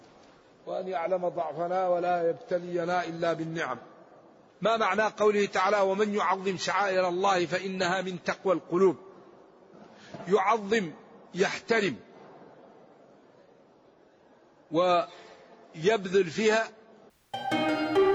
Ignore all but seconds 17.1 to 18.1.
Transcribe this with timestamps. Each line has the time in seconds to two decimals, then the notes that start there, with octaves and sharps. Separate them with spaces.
17.34 G5
17.51 D#4
17.68 F5
17.95 G4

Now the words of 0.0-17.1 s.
وأن يعلم ضعفنا ولا يبتلينا إلا بالنعم. ما معنى قوله تعالى ومن يعظم شعائر الله فإنها من تقوى القلوب. يعظم يحترم. ويبذل فيها